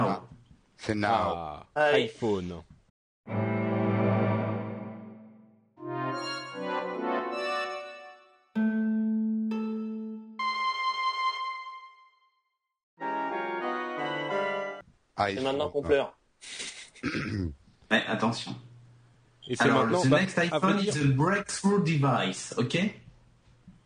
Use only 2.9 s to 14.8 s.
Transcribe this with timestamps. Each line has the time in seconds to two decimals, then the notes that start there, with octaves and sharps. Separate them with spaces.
3.27 A2 C3 E3 G3
5.79 C3 D#4 F4
6.11 C#5 F6
6.53 F#3 C4 D4 B4
6.94 A3 B3 C#4 F4 F#4 A4
7.30 F#4 D5 E6
8.55 A3
9.51 A4
10.39 C6
13.00 E3 G#3 C#4 G4 A#5
13.30 F#3 G#3 F4 G4 A#4 C#5
13.60 B3 D#4 F4 F#4 B4 D#5
13.98 D3 E3 C5 F#5 B5
14.28 G3 G#3 F5 B5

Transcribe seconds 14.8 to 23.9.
Ah, c'est maintenant qu'on pleure. Ouais, attention. Et c'est Alors, maintenant the bah, next iPhone is a breakthrough device, ok?